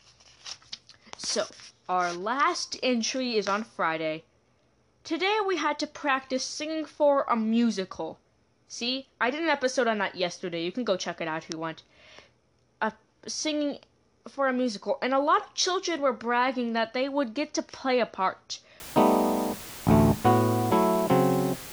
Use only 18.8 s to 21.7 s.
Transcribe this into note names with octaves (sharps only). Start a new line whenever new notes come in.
G3 A3 B3 D#4
A1 D2 A3
A2 B3 F#4
F#3 A3 E4
C#3 F#3 C4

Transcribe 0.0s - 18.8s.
So, our last entry is on Friday. Today we had to practice singing for a musical. See, I did an episode on that yesterday. You can go check it out if you want. Uh, singing for a musical, and a lot of children were bragging that they would get to play a part.